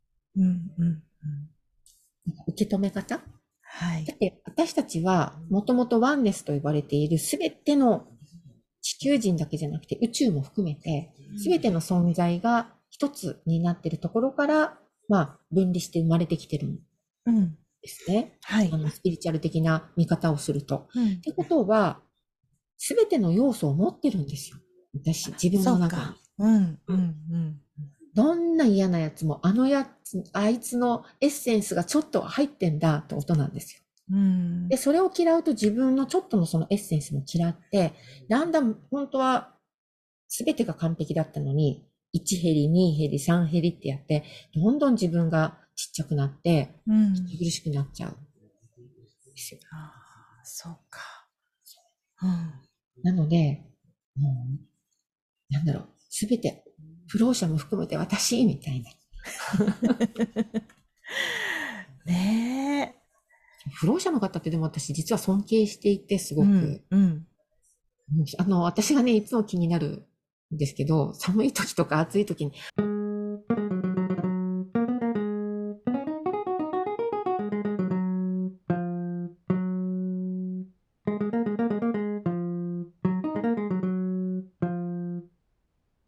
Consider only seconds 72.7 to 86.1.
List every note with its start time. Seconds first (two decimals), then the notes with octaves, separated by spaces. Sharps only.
72.79 G#3
73.50 A#3
73.57 G#3
73.71 F#3
73.84 F#3
73.97 F#3
74.10 F#3
74.18 F3
74.24 F#3
74.75 A#3
74.88 B3
75.01 A#3
75.15 G#3
75.87 B3
75.94 C#4
76.07 D#4
76.26 F#4
76.33 G#4
76.47 F#4
76.59 D#4
76.73 F#4
76.86 G#4
76.99 A#4
77.13 G#4
77.26 F#4
77.39 G#3
77.52 G#3
77.65 G#3
77.79 F#3
77.91 F#3
78.70 F3
79.50 F#3
81.07 G#3
81.21 G#3
81.33 A#3
81.46 G#3
81.59 A#3
81.70 G#3
81.82 A#3
81.94 G#3
82.26 F3
83.05 F#3
83.24 D#4
83.36 G#3
83.44 A#3
83.57 G#3
83.71 F#3
83.83 F#3
84.62 F3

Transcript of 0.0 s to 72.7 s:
うん、うん。受け止め方？はいだ。って、私たちは、もともとワンネスと呼ばれているすべての地球人だけじゃなくて宇宙も含めて、すべての存在が一つになっているところから、まあ、分離して生まれてきてるんうん。ですね。はいあ。の、スピリチュアル的な見方をすると。うんってことは、すべての要素を持ってるんですよ。私、自分の中にそうか。。うん、うん、うん。どんな嫌なやつも、あのやつ、あいつのエッセンスがちょっと入ってんだってことなんですよ。うんで、それを嫌うと自分のちょっとのそのエッセンスも嫌って、だんだん本当は 全てが完璧だったのに、1減り、2減り、3減りってやって、どんどん自分がちっちゃくなって、うん。苦しくなっちゃう。ですよああ、そうか。うん。なので、もう、なんだろう、すべて、不老者も含めて私、みたいな。ねえ。不老者の方ってでも私実は尊敬していて、すごく。うん、うん。あの、私がね、いつも気になるんですけど、寒い時とか暑い時に、